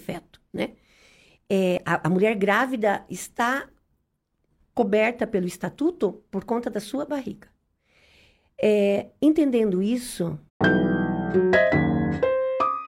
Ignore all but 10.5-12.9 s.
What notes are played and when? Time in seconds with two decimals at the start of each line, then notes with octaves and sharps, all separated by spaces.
10.61 B1 E3 G3 G6
11.34 F#3
11.53 C5 D#5 E5 G#6 A#6 B6
11.72 F#1 D#2 B6
12.23 C5
12.60 D6 D#6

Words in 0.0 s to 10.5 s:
feto, né? É, a, a mulher grávida está coberta pelo estatuto por conta da sua barriga. É, entendendo isso,